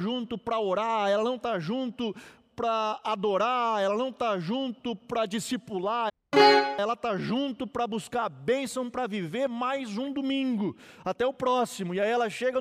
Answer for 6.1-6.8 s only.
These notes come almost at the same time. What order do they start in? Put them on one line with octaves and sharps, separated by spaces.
C#4 G#4 F#4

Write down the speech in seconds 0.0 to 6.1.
junto para orar, ela não está junto para adorar, ela não está junto para discipular,